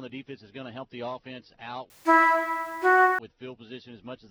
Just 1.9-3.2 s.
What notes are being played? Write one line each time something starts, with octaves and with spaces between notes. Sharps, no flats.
E4
F#4